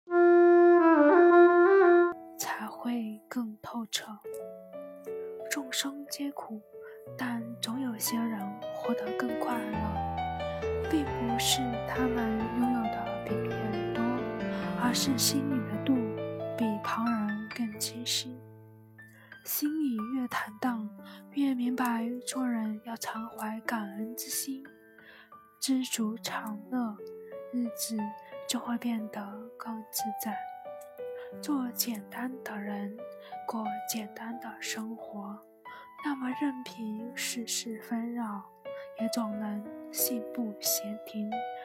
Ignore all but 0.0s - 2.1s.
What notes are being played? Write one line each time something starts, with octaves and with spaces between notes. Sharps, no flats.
F4
E4
D4
G4
F4
F4
F4
G4
F4